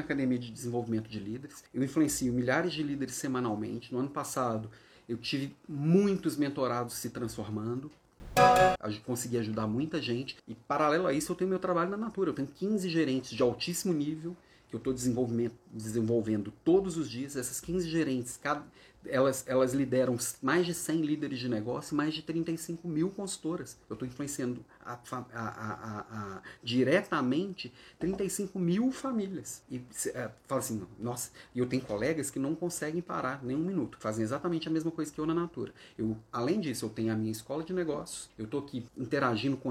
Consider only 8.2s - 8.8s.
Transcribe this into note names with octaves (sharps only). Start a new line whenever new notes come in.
F#3 B3
F#3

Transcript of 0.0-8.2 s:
Academia de Desenvolvimento de Líderes, eu influencio milhares de líderes semanalmente. No ano passado, eu tive muitos mentorados se transformando,